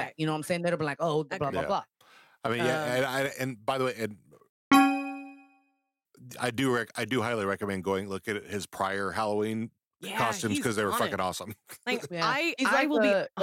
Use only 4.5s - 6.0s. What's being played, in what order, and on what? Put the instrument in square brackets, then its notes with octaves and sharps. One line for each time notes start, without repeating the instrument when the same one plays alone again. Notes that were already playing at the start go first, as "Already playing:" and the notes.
[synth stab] C#4 G5 D#7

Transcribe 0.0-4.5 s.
that. You know what I'm saying? They'd have been like, "Oh, blah blah Yeah. blah." I mean, yeah, Um, and, I, and by the way, and